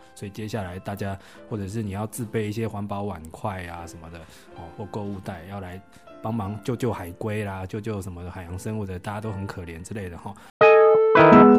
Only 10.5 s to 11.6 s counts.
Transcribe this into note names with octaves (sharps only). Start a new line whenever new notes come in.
A4 D#5 G#5
D#3 E4 B4
G#3 B3 E6